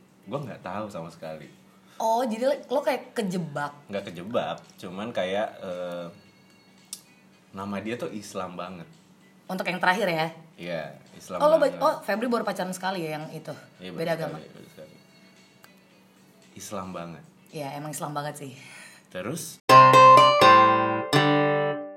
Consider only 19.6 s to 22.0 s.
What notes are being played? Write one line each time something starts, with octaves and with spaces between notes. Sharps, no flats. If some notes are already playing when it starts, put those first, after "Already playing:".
C3 G3 C5
C5
D5
A2 G3 C5
D3 G3